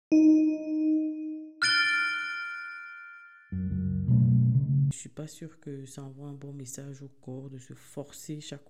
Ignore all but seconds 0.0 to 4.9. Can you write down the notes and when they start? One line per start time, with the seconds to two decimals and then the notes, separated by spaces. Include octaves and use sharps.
0.12 D#4
1.62 F6 F#6 A6 D7 G7
3.52 F#2
3.69 C#2 F#2
4.08 B2 F#3 A3 C#4
4.55 C#3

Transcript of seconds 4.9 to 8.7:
suis pas sûre que ça envoie un bon message au corps de se forcer chaque